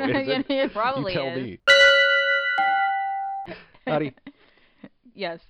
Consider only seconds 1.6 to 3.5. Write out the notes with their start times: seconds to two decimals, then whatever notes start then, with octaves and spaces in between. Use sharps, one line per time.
1.68 C#5 F6 F#6 B6
2.58 G5